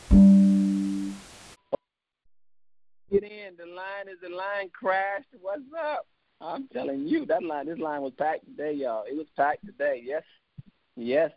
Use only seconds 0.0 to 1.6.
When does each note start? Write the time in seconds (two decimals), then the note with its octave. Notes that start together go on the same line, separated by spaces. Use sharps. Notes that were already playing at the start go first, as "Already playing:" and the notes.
0.11 G3 D4